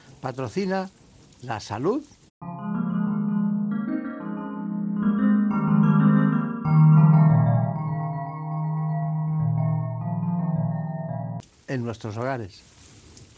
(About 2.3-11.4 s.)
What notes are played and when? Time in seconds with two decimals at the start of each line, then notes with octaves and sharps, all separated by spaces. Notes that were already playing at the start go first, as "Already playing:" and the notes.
2.42 C#3 F3
2.59 F3 G#3
2.74 G3 A#3
2.85 A#3
2.90 F3 G#3
3.07 D#3 G3
3.28 F3 G#3
3.71 A#3 C#4
3.88 C4 D#4
4.04 A#3 C#4
4.20 F3 G#3
4.37 F3 G#3
4.96 G#3
5.02 G3 A#3
5.18 G#3 C4
5.50 D#3 G3
5.67 F3 G#3
5.83 G3 A#3
6.00 G#3 C4
6.16 G#3 C4
6.32 G3 A#3
6.65 D#3 G3
6.92 G3
6.97 C#3 F3
7.13 C3 D#3
7.29 A#2 C#3
7.46 A#2
7.62 C#3
7.76 D#3
7.88 C#3
8.00 D#3
8.13 C#3
8.26 D#3
8.38 C#3
8.51 D#3
8.64 C#3
8.77 D#3
8.89 C#3
9.02 D#3
9.15 C#3
9.28 D#3
9.40 A#2 C#3
9.57 C3 D#3
9.79 C3 D#3
10.01 C#3 F3
10.23 C#3 F3
10.39 C3 D#3
10.55 A#2 C#3
10.71 C3
10.87 C3
11.09 A#2 C#3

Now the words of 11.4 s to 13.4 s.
en nuestros hogares.